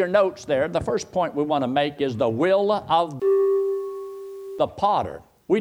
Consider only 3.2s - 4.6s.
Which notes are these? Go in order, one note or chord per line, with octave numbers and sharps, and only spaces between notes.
G4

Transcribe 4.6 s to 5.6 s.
the potter. We